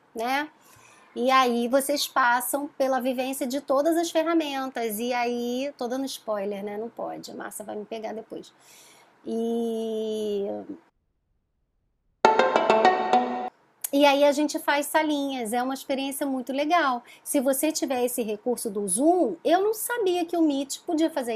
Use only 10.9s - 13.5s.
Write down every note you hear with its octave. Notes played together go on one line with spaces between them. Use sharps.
A4
C5
E4
A3
F#4
B3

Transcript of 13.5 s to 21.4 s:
e aí a gente faz salinhas, é uma experiência muito legal. Se você tiver esse recurso do Zoom, eu não sabia que o Meet podia fazer